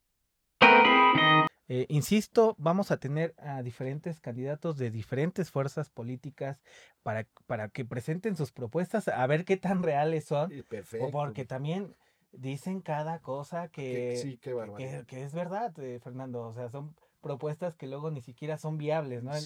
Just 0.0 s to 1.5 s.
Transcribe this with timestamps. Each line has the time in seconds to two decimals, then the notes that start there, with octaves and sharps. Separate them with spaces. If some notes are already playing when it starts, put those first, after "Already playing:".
0.62 A3 B3 C4 A#4 B4
0.85 C4 E4 G#4 B5
1.15 D#3 D#5